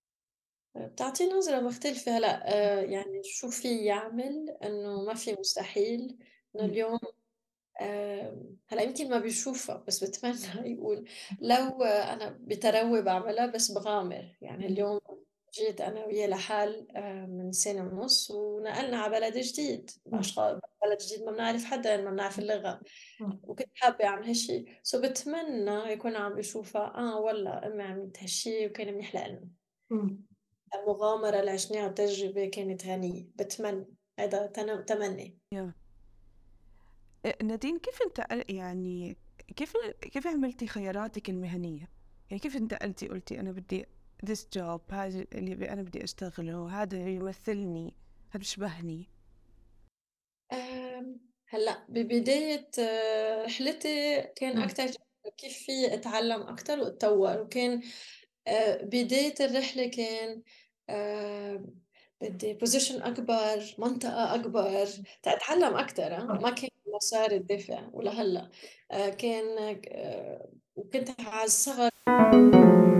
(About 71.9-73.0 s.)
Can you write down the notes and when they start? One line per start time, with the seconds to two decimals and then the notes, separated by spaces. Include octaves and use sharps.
72.07 B3
72.19 A3
72.32 G#3 B3
72.53 F#3 B3
72.62 F3 A3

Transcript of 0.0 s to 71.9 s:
بتعطي نظرة مختلفة هلأ آه، يعني شو في يعمل إنه ما في مستحيل إنه اليوم آه، هلأ يمكن ما بيشوفها بس بتمنى يقول لو أنا بتروي بعملها بس بغامر. يعني اليوم جيت أنا وياه لحال من سنة ونص ونقلنا على بلد جديد. اشخاص بلد جديد ما بنعرف حدا ما بنعرف اللغة. وكنت حابة أعمل هالشي. سو بتمنى يكون عم بيشوفها آه والله أمي عملت هالشي وكان منيح لنا المغامرة اللي عشناها تجربة كانت غنية بتمنى هذا تمني yeah. نادين كيف انت يعني كيف كيف عملتي خياراتك المهنية؟ يعني كيف انتقلتي قلتي أنا بدي this job هذا اللي أنا بدي أشتغله هذا يمثلني هذا بيشبهني هلأ ببداية آه، رحلتي كان أكتر كيف في أتعلم أكتر وأتطور وكان آه، بداية الرحلة كان آه، بدي position أكبر منطقة أكبر. تتعلم أكتر ما كان مسار الدفع ولهلا. كان وكنت على الصغر